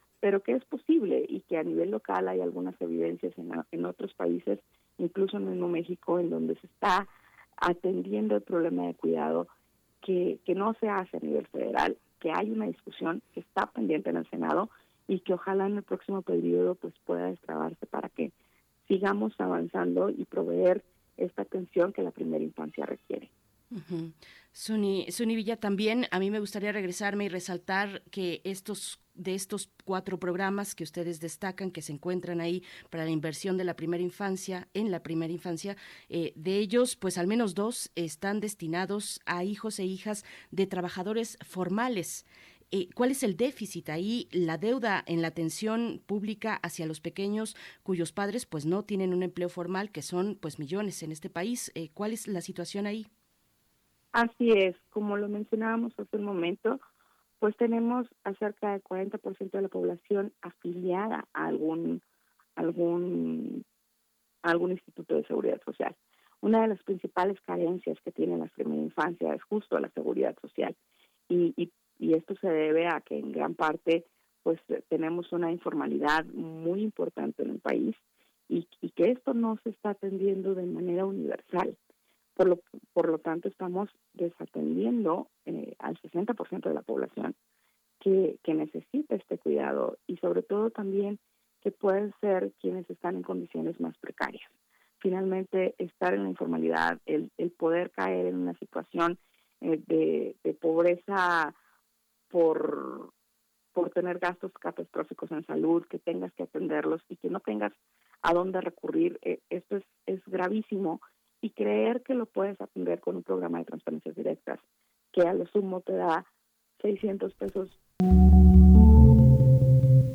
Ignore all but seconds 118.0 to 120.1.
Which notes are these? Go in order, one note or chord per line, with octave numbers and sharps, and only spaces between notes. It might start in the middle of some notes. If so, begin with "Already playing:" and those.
Already playing: F#3
D2
F#3
D2
A3
C3
C3
C3
C3
C3